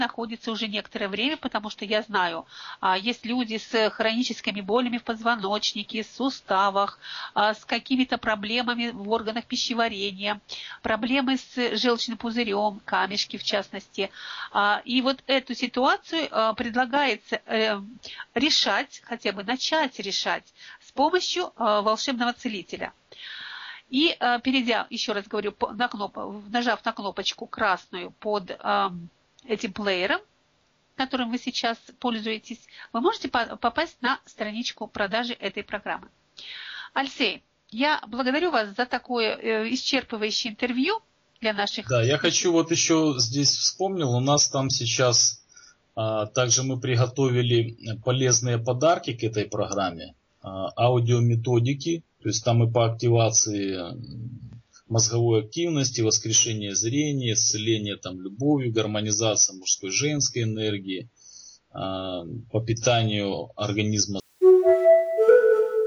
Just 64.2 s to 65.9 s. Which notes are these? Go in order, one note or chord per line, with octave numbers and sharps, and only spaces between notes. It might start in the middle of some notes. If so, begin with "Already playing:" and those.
F#4
E5
A4
B4
A4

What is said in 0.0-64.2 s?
находится уже некоторое время, потому что я знаю, а, есть люди с хроническими болями в позвоночнике, в суставах, а, с какими-то проблемами в органах пищеварения, проблемы с желчным пузырем, камешки в частности. А, и вот эту ситуацию предлагается э, решать, хотя бы начать решать с помощью волшебного целителя. И э, перейдя, еще раз говорю, на кноп... нажав на кнопочку красную под э, этим плеером, которым вы сейчас пользуетесь, вы можете попасть на страничку продажи этой программы. Альсей, я благодарю вас за такое э, исчерпывающее интервью для наших... Да, я хочу вот еще здесь вспомнил, у нас там сейчас а, также мы приготовили полезные подарки к этой программе, а, аудиометодики, то есть там и по активации мозговой активности, воскрешение зрения, исцеление там любовью, гармонизация мужской женской энергии, а, по питанию организма